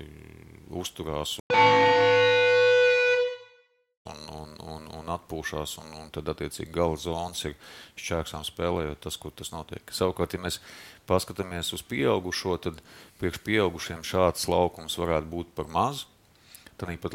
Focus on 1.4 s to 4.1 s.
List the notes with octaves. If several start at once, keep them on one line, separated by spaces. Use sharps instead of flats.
B4 A5